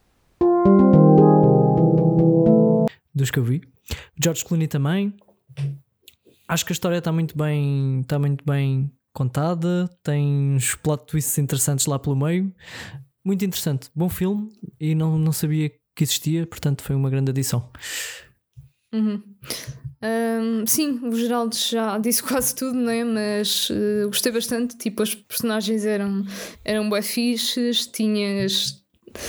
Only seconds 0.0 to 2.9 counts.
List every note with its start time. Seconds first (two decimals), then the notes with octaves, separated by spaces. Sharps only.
0.41 F4
0.65 G3
0.79 C4
0.93 D#3
1.18 G#4
1.43 C3
1.77 E3
1.98 E3
2.19 E3
2.46 A3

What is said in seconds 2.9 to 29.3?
Dos que eu vi. George Clooney também. Acho que a história está muito bem, está muito bem contada, tem uns plot twists interessantes lá pelo meio. Muito interessante, bom filme e não, não sabia que existia, portanto foi uma grande adição. Uhum. Um, sim, o Geraldo já disse quase tudo, né? mas uh, gostei bastante. Tipo, as personagens eram, eram bem fixes, tinhas